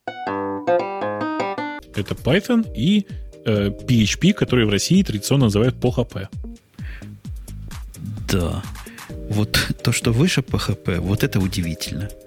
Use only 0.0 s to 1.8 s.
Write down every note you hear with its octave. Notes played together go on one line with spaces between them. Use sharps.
F#5
G2
F3
G3
G#2
D#4
G3
D4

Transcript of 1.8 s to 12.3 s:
это Python и э, PHP, который в России традиционно называют PHP. Да. Вот то, что выше PHP, вот это удивительно.